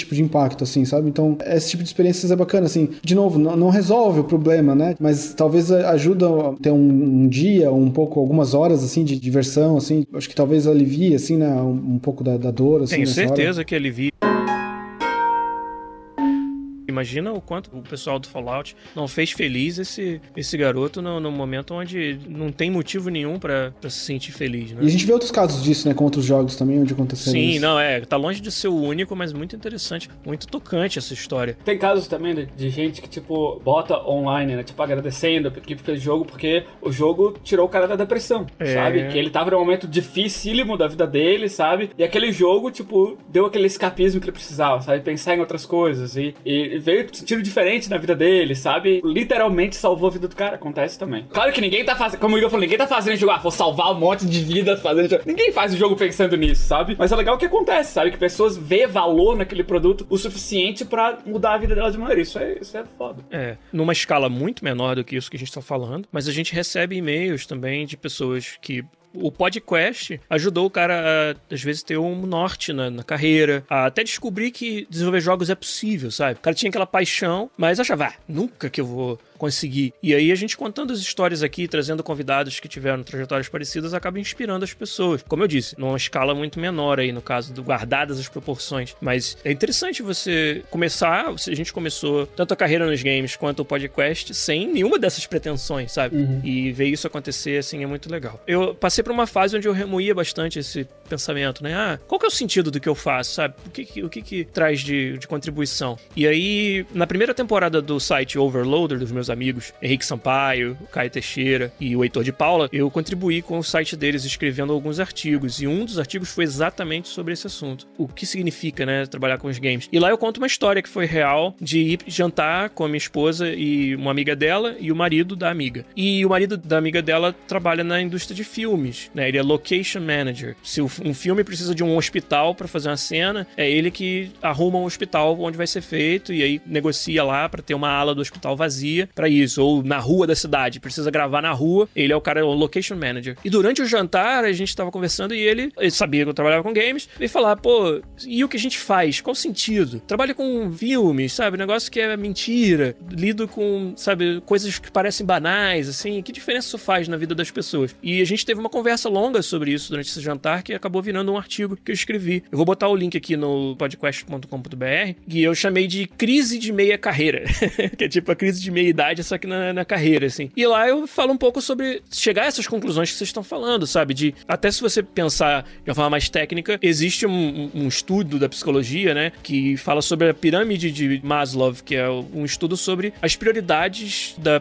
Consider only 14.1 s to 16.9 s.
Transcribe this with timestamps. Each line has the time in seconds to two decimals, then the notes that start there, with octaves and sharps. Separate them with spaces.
14.22 B2 G#3 C5
14.47 G#5
15.00 D#4 A#4 C5
16.18 C#4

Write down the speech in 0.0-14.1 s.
tipo de impacto, assim, sabe? Então, esse tipo de experiências é bacana, assim. De novo, não, não resolve o problema, né? Mas talvez ajuda a ter um, um dia, um pouco, algumas horas, assim, de diversão, assim. Acho que talvez alivie, assim, né? Um, um pouco da, da dor, assim. Tenho nessa hora. certeza que alivia.